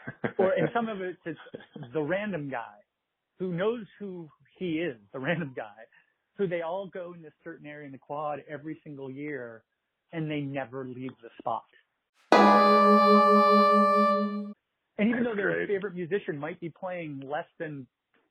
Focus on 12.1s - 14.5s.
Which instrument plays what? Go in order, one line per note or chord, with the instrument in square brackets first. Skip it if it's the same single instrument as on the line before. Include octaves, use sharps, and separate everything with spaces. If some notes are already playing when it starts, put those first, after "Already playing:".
[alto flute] G#3 [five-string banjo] G#4 B4 [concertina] D5